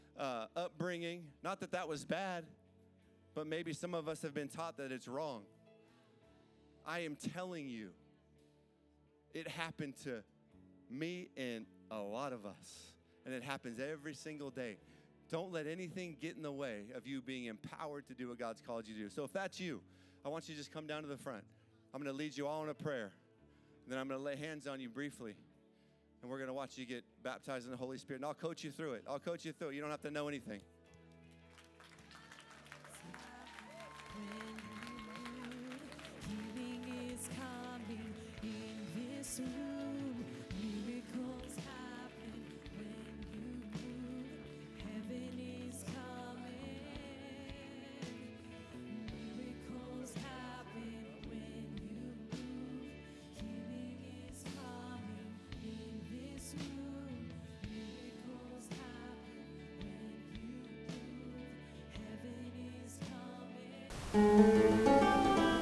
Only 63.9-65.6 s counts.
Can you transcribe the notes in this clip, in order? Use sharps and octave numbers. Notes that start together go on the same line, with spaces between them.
G#3
A3
A2
A3
C#4
G4
G4
E4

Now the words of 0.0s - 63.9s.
uh, upbringing. Not that that was bad, but maybe some of us have been taught that it's wrong. I am telling you, it happened to me and a lot of us, and it happens every single day. Don't let anything get in the way of you being empowered to do what God's called you to do. So if that's you, I want you to just come down to the front. I'm going to lead you all in a prayer. And then I'm going to lay hands on you briefly. And we're going to watch you get baptized in the Holy Spirit. And I'll coach you through it. I'll coach you through it. You don't have to know anything.